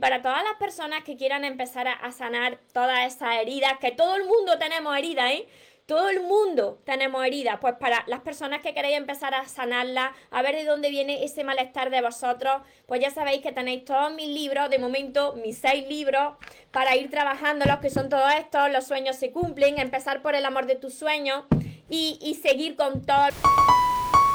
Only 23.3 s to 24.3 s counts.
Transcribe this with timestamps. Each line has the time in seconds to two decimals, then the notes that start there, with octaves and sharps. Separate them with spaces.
23.44 C#6
23.58 C#6
23.68 B5
24.14 C#6